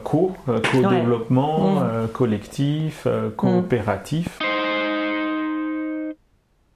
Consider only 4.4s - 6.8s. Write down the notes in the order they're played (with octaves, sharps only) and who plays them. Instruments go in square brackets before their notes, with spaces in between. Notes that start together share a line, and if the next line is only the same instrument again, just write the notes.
[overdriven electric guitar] D#4 C5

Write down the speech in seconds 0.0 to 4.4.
co, euh, co-développement, mm. collectif, coopératif.